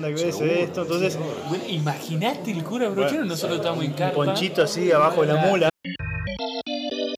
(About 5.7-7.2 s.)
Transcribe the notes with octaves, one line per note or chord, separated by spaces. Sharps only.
F3 F#3 C#4
A1 F2 A2 D#3
A1 G3 C#5
C4 A#4 E5 F5 A5
B3 D4 D5 F5
B3 D4 G4 B4 D5 D#5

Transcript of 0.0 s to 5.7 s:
de veces esto, entonces, Bueno, imaginaste el cura brochero, Bueno, nosotros estamos en un carpa. ponchito así abajo de la mula.